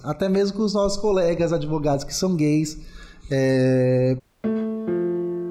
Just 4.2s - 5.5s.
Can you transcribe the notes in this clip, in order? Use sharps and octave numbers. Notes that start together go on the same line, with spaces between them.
A3
F3